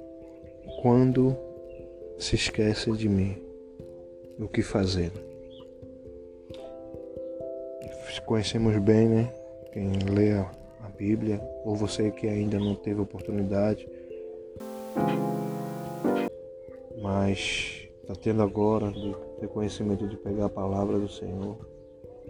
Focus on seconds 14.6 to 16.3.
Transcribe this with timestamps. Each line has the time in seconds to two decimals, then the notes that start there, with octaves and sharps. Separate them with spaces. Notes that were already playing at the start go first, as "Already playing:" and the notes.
Already playing: A3 C4 G4
14.95 C#3 E3 G#3 C4 F4
16.04 G3 B3 D4 F4 A#4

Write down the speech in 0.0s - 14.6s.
Quando se esquece de mim, o que fazer? Conhecemos bem, né? Quem lê a, Bíblia, ou você que ainda não teve oportunidade,